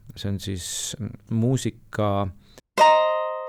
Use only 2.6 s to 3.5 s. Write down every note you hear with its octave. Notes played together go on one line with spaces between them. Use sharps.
C5 D#5 A#5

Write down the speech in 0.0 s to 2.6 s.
see on siis muusika